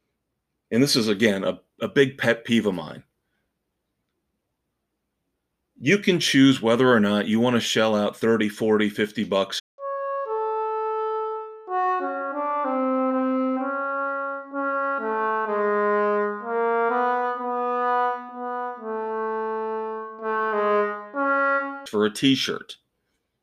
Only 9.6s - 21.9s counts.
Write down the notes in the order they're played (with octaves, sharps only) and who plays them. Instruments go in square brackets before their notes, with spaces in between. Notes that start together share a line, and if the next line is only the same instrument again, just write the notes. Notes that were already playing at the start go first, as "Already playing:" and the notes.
[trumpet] C#5
A4
F#4
C#4
D4
C4
C4
C#4
C#4
A3
G#3
A#3
B3
B3
B3
A3
A3
G#3
C#4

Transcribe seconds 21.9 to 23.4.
for a t shirt.